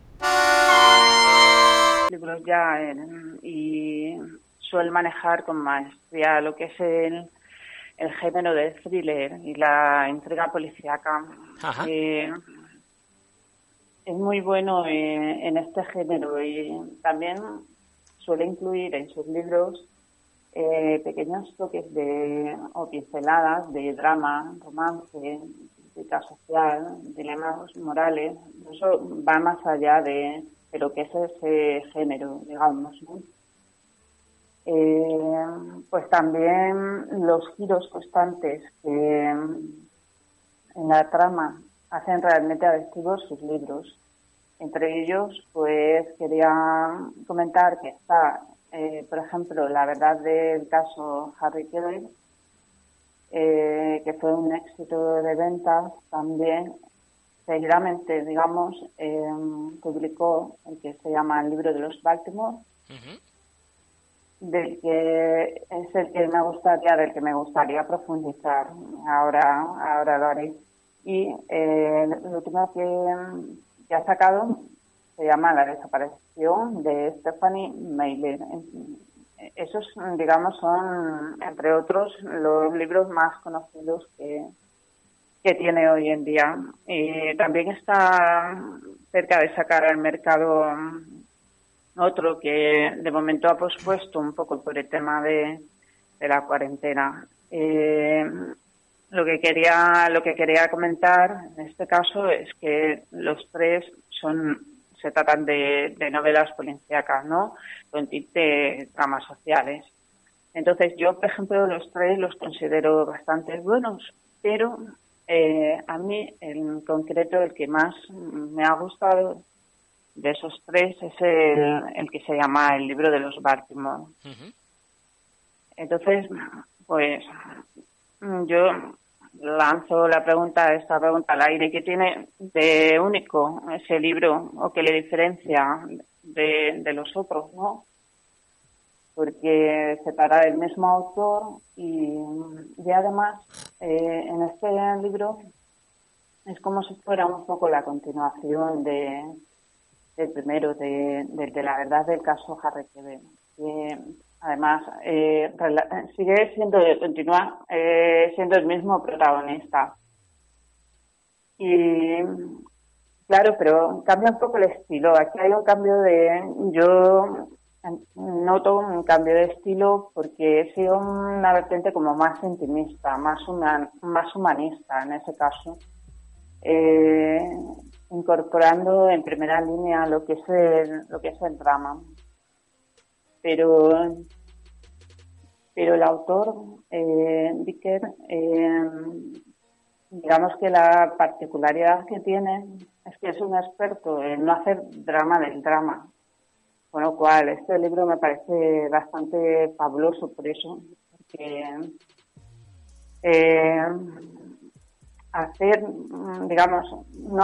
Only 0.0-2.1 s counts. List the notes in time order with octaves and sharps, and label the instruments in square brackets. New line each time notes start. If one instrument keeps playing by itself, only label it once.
[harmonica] D4 F4 F#4
[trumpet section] A#3 C6
[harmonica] E4 C5 D5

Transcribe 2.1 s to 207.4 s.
libros ya y suele manejar con maestría lo que es el, el género del thriller y la entrega policíaca. Eh, es muy bueno eh, en este género y también suele incluir en sus libros eh, pequeños toques de o pinceladas de drama, romance, crítica social, dilemas morales. Eso va más allá de, lo que es ese género, digamos. Eh, pues también los giros constantes que en la trama hacen realmente adictivos sus libros. Entre ellos, pues quería comentar que está, eh, por ejemplo, la verdad del caso Harry Kevin, eh, que fue un éxito de ventas también. Seguidamente, digamos, eh, publicó el que se llama El libro de los Baltimore, del que es el que me gustaría, del que me gustaría profundizar. Ahora, ahora lo haré. Y eh, lo último que, ha sacado se llama La desaparición de Stephanie Mailer. Esos, digamos, son, entre otros, los libros más conocidos que, que tiene hoy en día. Y también está cerca de sacar al mercado otro que de momento ha pospuesto un poco por el tema de, la cuarentena. Eh, lo que quería lo que quería comentar en este caso es que los tres son se tratan de, novelas policíacas, ¿no? Con de dramas sociales. Entonces yo, por ejemplo, los tres los considero bastante buenos, pero eh, a mí en concreto el que más me ha gustado de esos tres es el, que se llama el libro de los Baltimore. Entonces, pues yo lanzo la pregunta, esta pregunta al aire, ¿qué tiene de único ese libro o qué le diferencia de, los otros, no? Porque se trata del mismo autor y, además eh, en este libro es como si fuera un poco la continuación de, del primero, de, de, la verdad del caso Harry que además eh, sigue siendo, continúa eh, siendo el mismo protagonista. Y claro, pero cambia un poco el estilo. Aquí hay un cambio de, yo noto un cambio de estilo porque es una vertiente como más intimista, más, más humanista en ese caso. Eh, incorporando en primera línea lo que es el, lo que es el drama. Pero, pero el autor, eh, Dicker, eh, digamos que la particularidad que tiene es que es un experto en no hacer drama del drama. Con lo cual, este libro me parece bastante fabuloso por eso, porque eh, hacer, mm, digamos, no